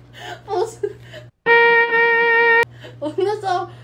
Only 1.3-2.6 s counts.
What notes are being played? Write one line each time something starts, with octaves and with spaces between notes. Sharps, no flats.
A#4
A#4